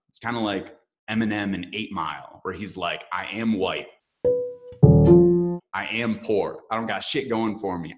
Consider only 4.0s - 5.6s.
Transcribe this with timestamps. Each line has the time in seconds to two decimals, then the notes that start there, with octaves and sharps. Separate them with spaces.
4.25 B4
4.83 D#1
5.07 F3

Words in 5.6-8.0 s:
I am poor. I don't got shit going for me.